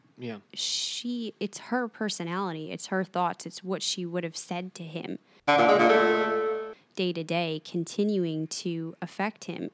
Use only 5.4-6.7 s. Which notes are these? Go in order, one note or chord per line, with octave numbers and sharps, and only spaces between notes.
D3
A#2
G#3
A#2
A3